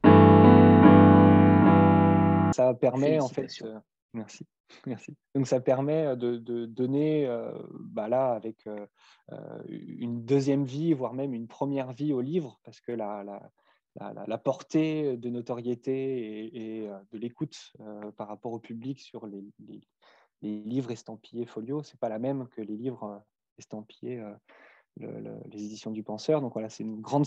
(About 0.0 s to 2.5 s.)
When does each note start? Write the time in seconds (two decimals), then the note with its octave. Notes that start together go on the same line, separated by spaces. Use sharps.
0.04 G2 E3 A3
0.44 B3
0.83 G2 E3
1.62 G2 E3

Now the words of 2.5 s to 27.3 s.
ça permet en fait. Euh, merci. Merci. Donc ça permet de, de donner, bah là, avec une deuxième vie, voire même une première vie au livre, parce que la, portée de notoriété et, de l'écoute par rapport au public sur les, livres estampillés folio, c'est pas la même que les livres estampillés les éditions du penseur. Donc voilà, c'est une grande